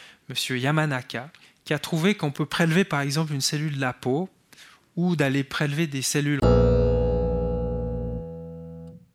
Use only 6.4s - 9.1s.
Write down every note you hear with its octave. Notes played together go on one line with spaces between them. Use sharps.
A#1 E2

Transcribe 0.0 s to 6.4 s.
M. Yamanaka, qui a trouvé qu'on peut prélever par exemple une cellule de la peau ou d'aller prélever des cellules.